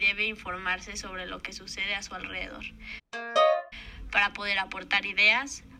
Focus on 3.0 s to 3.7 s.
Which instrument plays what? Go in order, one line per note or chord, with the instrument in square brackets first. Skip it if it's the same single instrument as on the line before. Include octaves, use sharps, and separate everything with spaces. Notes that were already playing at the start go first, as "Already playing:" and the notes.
[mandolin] A#3
F4 C#5 D#5